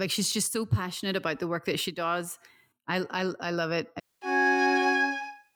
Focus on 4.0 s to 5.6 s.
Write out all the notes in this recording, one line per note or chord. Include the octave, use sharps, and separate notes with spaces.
C#4 F#4 G#5 G#6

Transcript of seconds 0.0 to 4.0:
Like she's just so passionate about the work that she does. I I, I love it.